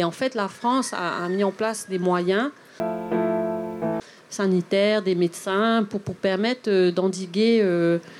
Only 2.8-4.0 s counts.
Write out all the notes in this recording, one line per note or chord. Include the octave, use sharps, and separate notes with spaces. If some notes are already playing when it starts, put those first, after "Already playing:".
Already playing: F3 A3 E4
F3 A3 E4
E3 A3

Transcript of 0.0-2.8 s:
Et en fait, la France a, mis en place des moyens